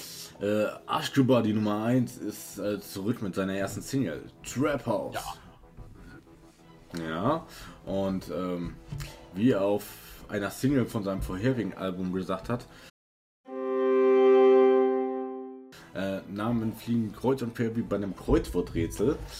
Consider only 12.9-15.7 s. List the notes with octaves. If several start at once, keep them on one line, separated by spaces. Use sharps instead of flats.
C4 G4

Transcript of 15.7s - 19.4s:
Äh, Namen fliegen kreuz und quer wie bei einem Kreuzworträtsel.